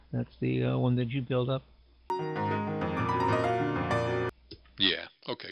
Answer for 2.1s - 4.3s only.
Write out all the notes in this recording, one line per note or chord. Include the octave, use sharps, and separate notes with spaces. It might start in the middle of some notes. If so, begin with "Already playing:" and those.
Already playing: F#3 A#5
D#3
G#2
G#3
D#3
F2
A#2 D6
F#3 B5
A#5
A#2 D#5
F#3 F5
D3
F2
A#2 D5
F#3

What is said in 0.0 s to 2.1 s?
That's the uh, one that you built up.